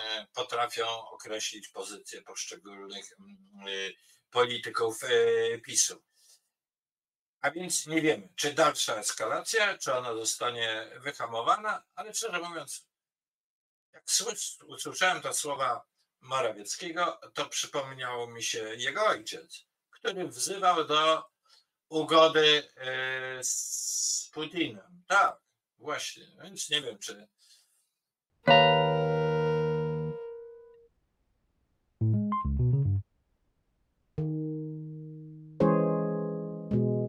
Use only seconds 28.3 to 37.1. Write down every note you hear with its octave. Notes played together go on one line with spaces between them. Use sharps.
D#2 A#4 B4 C#5 F5 A#5
A2
G#3
C6
C#2
B2
C#3
G2
D#3
E3 G#3 C#4 G#4 C5 C#5
B2 G#3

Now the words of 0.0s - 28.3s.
potrafią określić pozycję poszczególnych mm, polityków PiSu. A więc nie wiemy, czy dalsza eskalacja, czy ona zostanie wyhamowana, ale szczerze mówiąc, jak usłyszałem te słowa Morawieckiego, to przypomniało mi się jego ojciec, który wzywał do ugody e, z Putinem. Tak, właśnie. Więc nie wiem, czy.